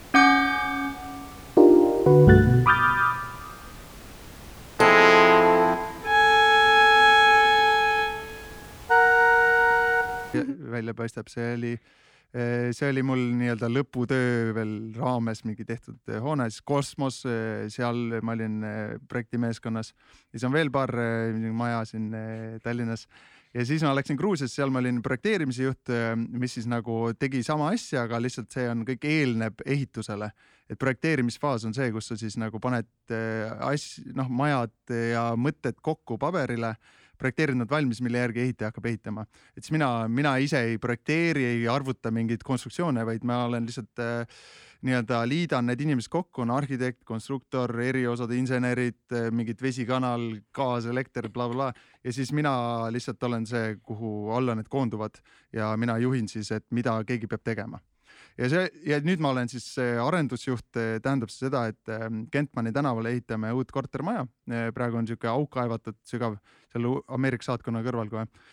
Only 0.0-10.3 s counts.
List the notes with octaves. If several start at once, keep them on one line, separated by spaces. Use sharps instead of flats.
C#4 F#5 D6 G6
D4 D#4 F4 G4 A#4
D3 F#4 B4
B1 G2 A3 F#4 F#6 A6
B2
B5 D6 D#6 F6 G6 A6
F3 G#3 C4 E4 A4
A4 G#5
A#4 F#5 A#5 F#6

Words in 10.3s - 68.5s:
välja paistab, see oli Eh, see oli mul nii-öelda lõputöö veel raames mingi tehtud eh, hoone, siis Kosmos, eh, seal ma olin projektimeeskonnas. siis on veel paar maja siin Tallinnas ja siis ma läksin Gruusiasse, seal ma olin projekteerimise juht, mis siis nagu tegi sama asja, aga lihtsalt see on kõik eelneb ehitusele. et projekteerimisfaas on see, kus sa siis nagu paned as-, noh, majad ja mõtted kokku paberile projekteerinud valmis, mille järgi ehitaja hakkab ehitama. et siis mina, mina ise ei projekteeri, ei arvuta mingeid konstruktsioone, vaid ma olen lihtsalt äh, nii-öelda liidan need inimesed kokku, on arhitekt, konstruktor, eriosade insenerid, äh, mingid vesikanal, gaas, elekter bla,, blablabla. ja siis mina lihtsalt olen see, kuhu alla need koonduvad ja mina juhin siis, et mida keegi peab tegema ja see ja nüüd ma olen siis arendusjuht, tähendab see seda, et ähm, Kentmani tänavale ehitame uut kortermaja. Äh, praegu on niisugune auk kaevatud sügav seal Ameerika saatkonna kõrval kohe.